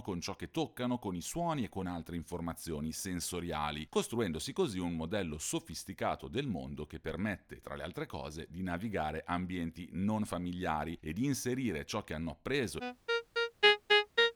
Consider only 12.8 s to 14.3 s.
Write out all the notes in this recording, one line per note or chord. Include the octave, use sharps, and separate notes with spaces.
B3
A#4
A#4
G#4
G#4
A#4